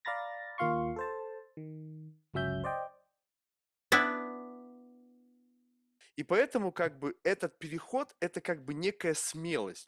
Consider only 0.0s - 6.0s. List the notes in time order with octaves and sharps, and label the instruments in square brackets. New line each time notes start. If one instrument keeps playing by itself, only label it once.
[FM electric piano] D5 F5 A#5 B5 A6 A#6
D#2 A#3 F4 F5 C6 C#6
A4 C5 A5
D#3
G1 C#2 F#3 C#4 E5 G6
C5 D5 D#5 G5
[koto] B3 D4 E4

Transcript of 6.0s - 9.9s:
И поэтому, как бы, этот переход, это как бы некая смелость.